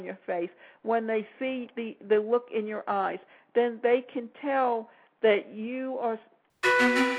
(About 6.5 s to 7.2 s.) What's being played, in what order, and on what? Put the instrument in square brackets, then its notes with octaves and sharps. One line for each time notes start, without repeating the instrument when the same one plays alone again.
[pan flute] F#4 [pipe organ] B4
[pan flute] B3
C4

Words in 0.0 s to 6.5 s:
your face, when they see the the look in your eyes, then they can tell that you are